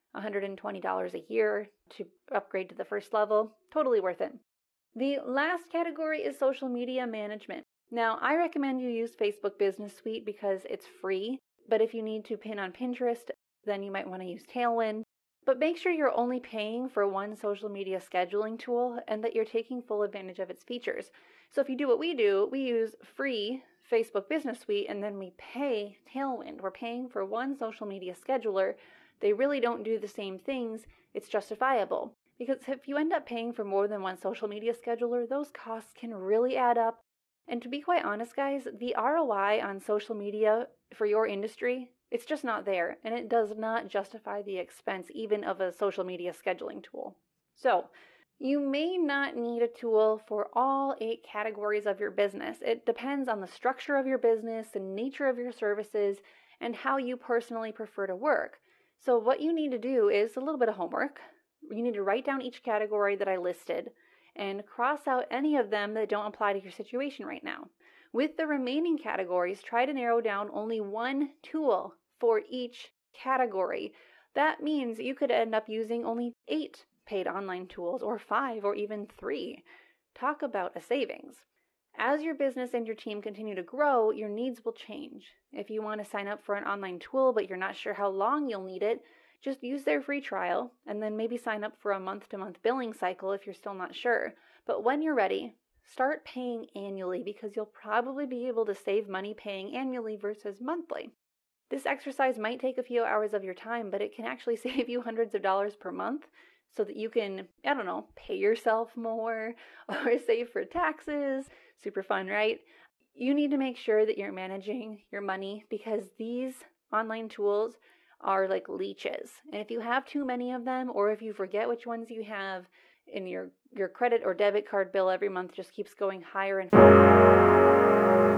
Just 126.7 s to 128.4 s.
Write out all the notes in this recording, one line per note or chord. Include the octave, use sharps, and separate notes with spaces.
F#2 A#2 F#3 G#3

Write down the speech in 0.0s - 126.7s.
$120 a year to upgrade to the first level. Totally worth it. The last category is social media management. Now, I recommend you use Facebook Business Suite because it's free but if you need to pin on Pinterest, then you might want to use Tailwind. But make sure you're only paying for one social media scheduling tool and that you're taking full advantage of its features. So if you do what we do, we use free Facebook Business Suite and then we pay Tailwind. We're paying for one social media scheduler. They really don't do the same things. It's justifiable. Because if you end up paying for more than one social media scheduler, those costs can really add up and to be quite honest, guys, the ROI on social media for your industry, it's just not there. And it does not justify the expense even of a social media scheduling tool. So, you may not need a tool for all eight categories of your business. It depends on the structure of your business, the nature of your services, and how you personally prefer to work. So, what you need to do is a little bit of homework. You need to write down each category that I listed and cross out any of them that don't apply to your situation right now. With the remaining categories, try to narrow down only one tool for each category. That means you could end up using only eight paid online tools, or five, or even three. Talk about a savings. As your business and your team continue to grow, your needs will change. If you want to sign up for an online tool but you're not sure how long you'll need it, just use their free trial and then maybe sign up for a month to month billing cycle if you're still not sure. But when you're ready, start paying annually because you'll probably be able to save money paying annually versus monthly. This exercise might take a few hours of your time, but it can actually save you hundreds of dollars per month so that you can, I don't know, pay yourself more or save for taxes. Super fun, right? You need to make sure that you're managing your money because these online tools are like leeches. And if you have too many of them, or if you forget which ones you have, and your your credit or debit card bill every month just keeps going higher and